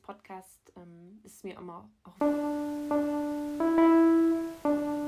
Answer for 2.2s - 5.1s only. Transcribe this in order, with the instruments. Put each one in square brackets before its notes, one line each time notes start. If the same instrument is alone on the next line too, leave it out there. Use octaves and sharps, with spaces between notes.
[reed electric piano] D4
D4
E4
E4
D4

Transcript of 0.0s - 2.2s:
Podcasts ähm, ist mir immer auch